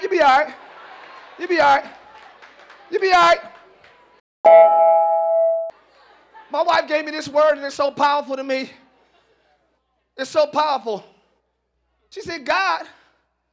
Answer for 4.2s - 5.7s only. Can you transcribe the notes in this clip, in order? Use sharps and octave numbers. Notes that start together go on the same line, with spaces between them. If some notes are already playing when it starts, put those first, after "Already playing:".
E5 G#5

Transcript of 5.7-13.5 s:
My wife gave me this word, and it's so powerful to me. It's so powerful. She said, God